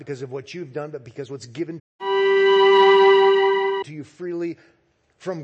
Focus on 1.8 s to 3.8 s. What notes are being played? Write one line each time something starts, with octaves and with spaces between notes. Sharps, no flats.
G4 B5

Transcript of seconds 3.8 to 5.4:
to you freely from